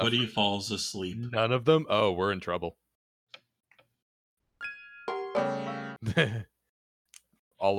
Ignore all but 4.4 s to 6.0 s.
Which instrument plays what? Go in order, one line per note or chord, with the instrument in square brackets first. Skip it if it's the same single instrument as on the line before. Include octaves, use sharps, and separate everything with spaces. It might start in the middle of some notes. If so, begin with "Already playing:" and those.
[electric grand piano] F6 G#6 D#7
[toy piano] G4 F#5 C#6 [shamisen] A#4 [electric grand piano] C6
[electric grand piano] C#3 G3 A3 [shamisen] B3 D5 [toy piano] A#4 C#5 G5
[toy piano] F5 C#6 E6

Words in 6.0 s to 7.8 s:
All